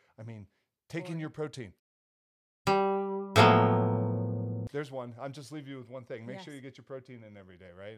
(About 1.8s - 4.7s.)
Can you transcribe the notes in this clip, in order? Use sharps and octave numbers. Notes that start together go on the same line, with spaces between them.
G3
A2 F3 F#3 A#3 B3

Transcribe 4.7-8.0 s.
There's one. I'll just leave you with one thing. Make sure you get your protein in every day, right?